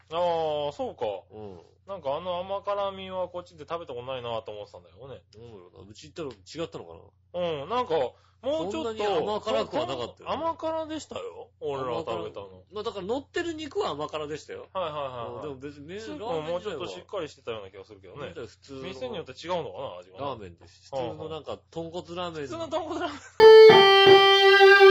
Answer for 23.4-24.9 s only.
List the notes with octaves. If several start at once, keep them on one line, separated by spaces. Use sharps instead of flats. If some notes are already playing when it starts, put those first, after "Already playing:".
Already playing: A4
G4
G4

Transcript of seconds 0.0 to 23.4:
ああ、そうか。うん。なんかあの甘辛みはこっちで食べたことないなと思ってたんだよね。どうだろうな。うち行ったら違ったのかな？うん、なんか、もうちょっと。甘辛くはなかったよね甘辛でしたよ。俺ら食べたの。まあだから乗ってる肉は甘辛でしたよ。はいはいはいはい。でも別に麺スープももうちょっとしっかりしてたような気がするけどね。普通の店によって違うのかな、味が。ラーメンです。普通のなんか、豚骨ラーメン。普通の豚骨ラーメン